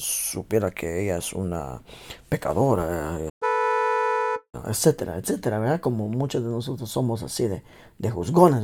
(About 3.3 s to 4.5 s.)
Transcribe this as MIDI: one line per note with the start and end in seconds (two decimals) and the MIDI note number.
3.42 4.35 69
3.42 4.35 71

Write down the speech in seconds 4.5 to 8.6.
etcétera, etcétera, ¿verdad? Como muchos de nosotros somos así de, de juzgones,